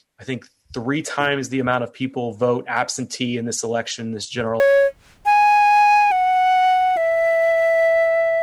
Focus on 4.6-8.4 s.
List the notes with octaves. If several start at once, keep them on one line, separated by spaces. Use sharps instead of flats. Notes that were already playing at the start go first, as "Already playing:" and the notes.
Already playing: C#5
G#5
F#5
E5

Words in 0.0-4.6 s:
I think three times the amount of people vote absentee in this election, this general